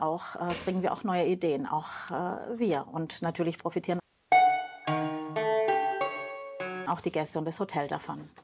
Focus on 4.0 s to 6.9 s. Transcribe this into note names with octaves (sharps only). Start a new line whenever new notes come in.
F#5
D#3
A3
G4
C#5
F#3